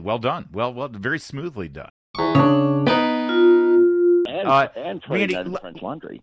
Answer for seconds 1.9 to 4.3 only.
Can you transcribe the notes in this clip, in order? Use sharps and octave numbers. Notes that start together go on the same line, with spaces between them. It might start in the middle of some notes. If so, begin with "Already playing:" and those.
E2 C#6
C#3 D4 C#5
B3 D#4 B4 G5
F4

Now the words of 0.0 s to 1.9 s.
Well done. Well, well, very smoothly done.